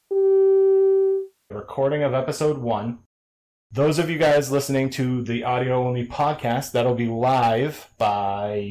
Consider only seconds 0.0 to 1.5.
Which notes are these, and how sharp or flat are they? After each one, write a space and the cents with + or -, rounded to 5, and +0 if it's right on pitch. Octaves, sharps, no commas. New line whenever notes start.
G4 -20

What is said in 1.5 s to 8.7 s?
recording of episode one. Those of you guys listening to the audio only podcast, that'll be live by